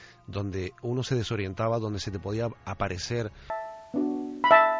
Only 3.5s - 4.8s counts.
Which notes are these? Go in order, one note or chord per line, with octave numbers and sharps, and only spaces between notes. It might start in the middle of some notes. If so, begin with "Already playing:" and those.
Already playing: E5 A5
B3 D4 F#4
B5
E5 A5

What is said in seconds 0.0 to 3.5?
donde uno se desorientaba, donde se te podía aparecer